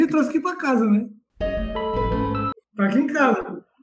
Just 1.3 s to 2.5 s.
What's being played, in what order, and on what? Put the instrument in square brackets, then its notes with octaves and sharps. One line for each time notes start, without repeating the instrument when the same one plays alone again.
[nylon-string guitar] G3 C#5 D#5 [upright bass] C#4
[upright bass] A3
[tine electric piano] A4 B5
[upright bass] A1 F3 [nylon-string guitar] G3 B4
[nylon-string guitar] G#2 A3 [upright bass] C#4
[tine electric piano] E6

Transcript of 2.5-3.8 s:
Pra aqui em casa.